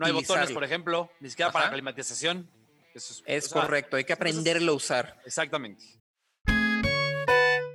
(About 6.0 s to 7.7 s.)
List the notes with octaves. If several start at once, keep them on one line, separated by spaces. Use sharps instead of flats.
A3 C4 G#4 G#6
D3 C#5 C#6
B4 F#5 A5